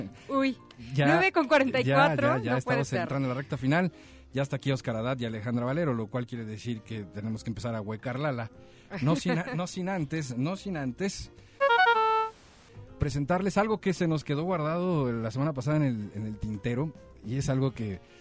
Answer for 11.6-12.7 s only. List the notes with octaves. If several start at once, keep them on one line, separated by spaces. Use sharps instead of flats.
C#5
A#4
F#5
A#4
A4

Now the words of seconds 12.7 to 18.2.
presentarles algo que se nos quedó guardado la semana pasada en el, en el tintero y es algo que,